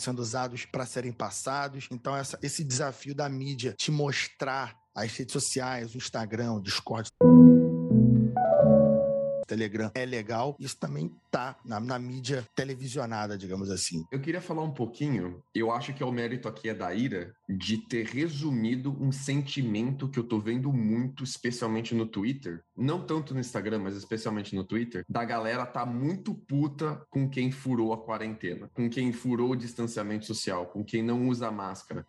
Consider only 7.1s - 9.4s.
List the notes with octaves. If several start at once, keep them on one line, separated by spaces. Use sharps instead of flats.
F#2 E3 B3 B4
C#2 B2 A3
F#5
E5
D5
E2 D3 A3 C#5